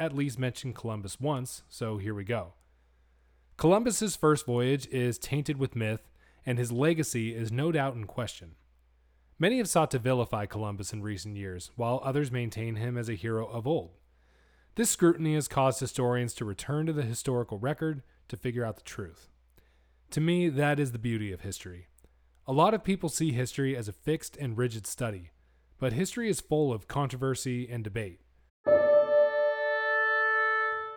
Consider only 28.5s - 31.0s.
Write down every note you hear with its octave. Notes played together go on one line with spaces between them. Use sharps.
A4 D5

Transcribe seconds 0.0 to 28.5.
at least mention Columbus once, so here we go. Columbus's first voyage is tainted with myth, and his legacy is no doubt in question. Many have sought to vilify Columbus in recent years, while others maintain him as a hero of old. This scrutiny has caused historians to return to the historical record to figure out the truth. To me, that is the beauty of history. A lot of people see history as a fixed and rigid study, but history is full of controversy and debate.